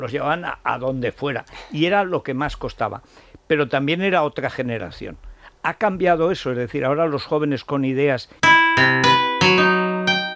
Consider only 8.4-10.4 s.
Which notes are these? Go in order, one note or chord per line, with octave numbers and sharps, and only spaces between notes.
E4
C3
B4
F#3
D#4
G5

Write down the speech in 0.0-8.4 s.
los llevaban a, a donde fuera, y era lo que más costaba. Pero también era otra generación. ¿Ha cambiado eso? Es decir, ahora los jóvenes con ideas